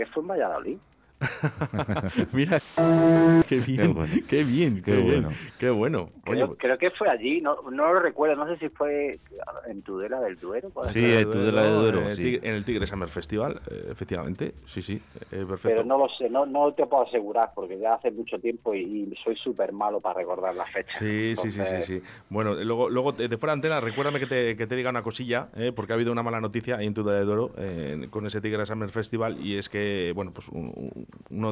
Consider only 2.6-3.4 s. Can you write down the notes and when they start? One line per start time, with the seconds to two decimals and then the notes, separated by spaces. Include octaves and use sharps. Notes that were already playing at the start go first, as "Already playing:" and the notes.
2.77 E3 E5
2.97 E3
3.16 E3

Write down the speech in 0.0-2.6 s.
que fue en Valladolid. Mira,